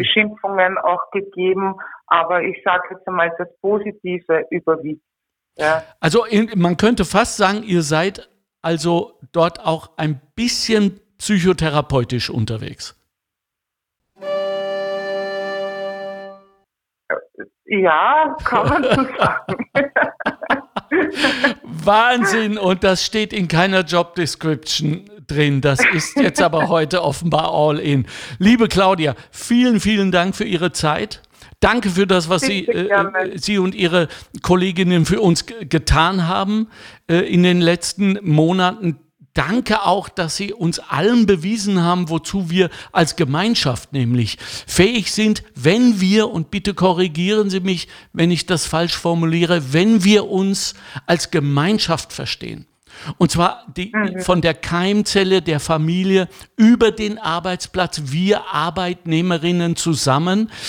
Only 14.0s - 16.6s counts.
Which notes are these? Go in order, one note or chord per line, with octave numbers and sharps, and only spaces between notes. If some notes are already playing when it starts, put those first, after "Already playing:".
G3 D5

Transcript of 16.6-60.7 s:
Ja, kann man so sagen. Wahnsinn und das steht in keiner Job Description drin. Das ist jetzt aber heute offenbar all in. Liebe Claudia, vielen, vielen Dank für Ihre Zeit. Danke für das, was Sie, äh, Sie und Ihre Kolleginnen für uns getan haben äh, in den letzten Monaten. Danke auch, dass Sie uns allen bewiesen haben, wozu wir als Gemeinschaft nämlich fähig sind, wenn wir, und bitte korrigieren Sie mich, wenn ich das falsch formuliere, wenn wir uns als Gemeinschaft verstehen. Und zwar die, mhm. von der Keimzelle der Familie über den Arbeitsplatz, wir Arbeitnehmerinnen zusammen.